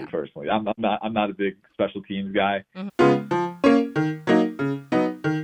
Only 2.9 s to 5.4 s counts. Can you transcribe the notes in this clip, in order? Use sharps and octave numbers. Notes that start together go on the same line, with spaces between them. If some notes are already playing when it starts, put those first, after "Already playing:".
C#3 G#3 B3 F4
F3
A#3 C#4
D#3
F#3 A#3 D#4
C#3
F#3 B3 D#4
D#3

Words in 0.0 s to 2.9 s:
me personally. I'm, I'm, not, I'm not a big special teams guy mm-hmm.